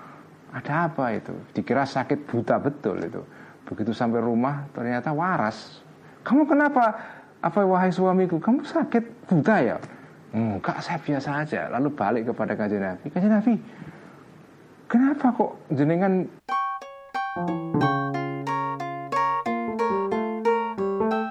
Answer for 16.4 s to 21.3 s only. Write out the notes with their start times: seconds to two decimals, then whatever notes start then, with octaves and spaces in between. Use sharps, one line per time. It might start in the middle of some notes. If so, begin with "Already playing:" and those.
16.49 G5 C#6
16.82 C#5
17.14 G5 C#6
17.36 F3
17.48 E3 C#5
17.74 D3
17.80 C#3 G5 C#6
18.14 F4
18.47 A#4 C#5
18.80 F4
19.12 A#4 C#5
19.46 A#3 F4
19.68 A3
19.79 A#4 C#5
19.90 G3
20.11 A3 F4
20.45 A#4 C#5
20.78 G3 C#5
21.00 A3
21.11 E5 G5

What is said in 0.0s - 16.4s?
ada apa itu? Dikira sakit buta betul itu. Begitu sampai rumah ternyata waras. Kamu kenapa? Apa wahai suamiku kamu sakit buta ya? Enggak saya biasa aja. Lalu balik kepada kajian Nabi. Kajian Nabi kenapa kok jenengan